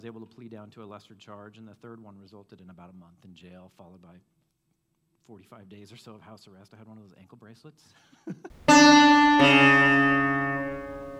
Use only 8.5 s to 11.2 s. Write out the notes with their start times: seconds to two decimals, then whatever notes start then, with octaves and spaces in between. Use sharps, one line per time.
8.68 D4
9.39 C#3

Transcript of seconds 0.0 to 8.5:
able to plead down to a lesser charge, and the third one resulted in about a month in jail, followed by 45 days or so of house arrest. I had one of those ankle bracelets,